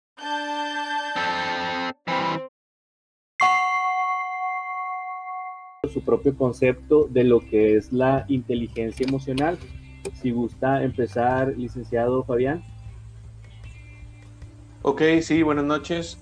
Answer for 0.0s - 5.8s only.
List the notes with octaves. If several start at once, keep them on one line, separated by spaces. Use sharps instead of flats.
D4 A5 G6
C4 A4
E3 G3 C4
F#5 C#6 C7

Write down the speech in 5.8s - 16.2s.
o su propio concepto de lo que es la inteligencia emocional. Si gusta empezar, licenciado Fabián. Ok, sí, buenas noches.